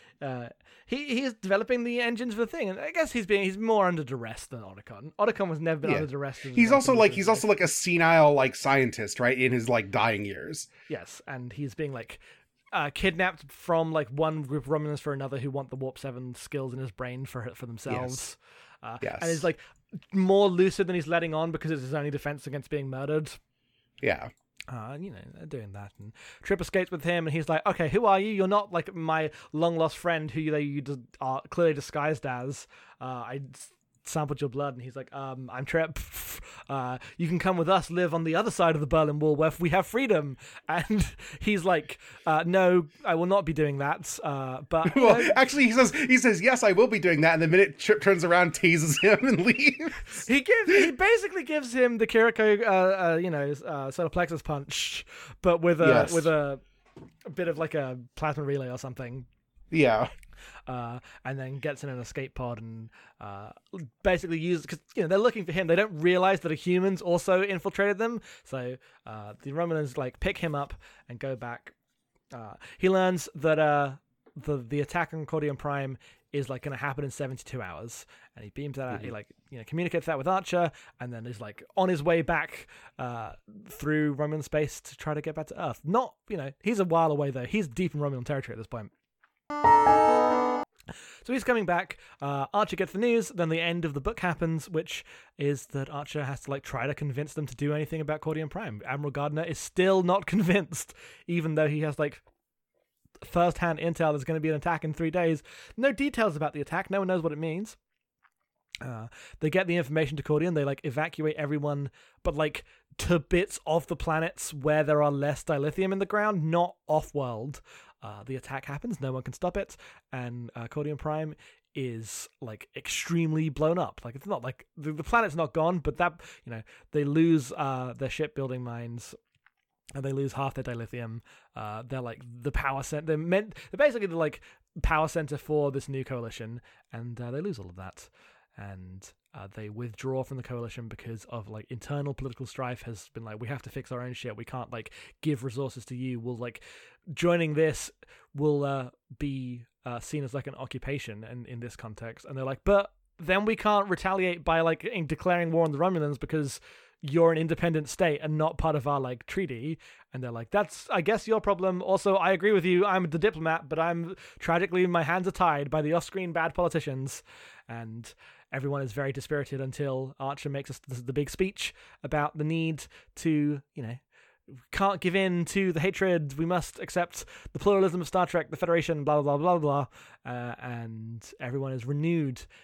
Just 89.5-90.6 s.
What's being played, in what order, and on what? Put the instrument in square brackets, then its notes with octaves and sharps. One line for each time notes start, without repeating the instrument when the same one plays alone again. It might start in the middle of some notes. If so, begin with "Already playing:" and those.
Already playing: [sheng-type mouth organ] D4
[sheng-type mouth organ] A4 [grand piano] A#5
[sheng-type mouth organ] D#4 [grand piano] G#5
[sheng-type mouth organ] B3
D4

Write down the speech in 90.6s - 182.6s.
so he's coming back. Uh, Archer gets the news. Then the end of the book happens, which is that Archer has to like try to convince them to do anything about Coridan Prime. Admiral Gardner is still not convinced, even though he has like first-hand intel. There's going to be an attack in three days. No details about the attack. No one knows what it means. Uh, they get the information to Coridan. They like evacuate everyone, but like to bits of the planets where there are less dilithium in the ground, not off-world. Uh, the attack happens. No one can stop it, and uh, Coridan Prime is like extremely blown up. Like it's not like the, the planet's not gone, but that you know they lose uh, their shipbuilding mines and they lose half their dilithium. Uh, they're like the power center. They're meant. They're basically the like power center for this new coalition, and uh, they lose all of that. And uh, they withdraw from the coalition because of like internal political strife has been like we have to fix our own shit. We can't like give resources to you. We'll like joining this will uh, be uh, seen as like an occupation in in this context. And they're like, but then we can't retaliate by like in declaring war on the Romulans because you're an independent state and not part of our like treaty and they're like that's i guess your problem also i agree with you i'm the diplomat but i'm tragically my hands are tied by the off-screen bad politicians and everyone is very dispirited until archer makes us the big speech about the need to you know can't give in to the hatred. We must accept the pluralism of Star Trek, the Federation, blah blah blah blah blah. Uh, and everyone is renewed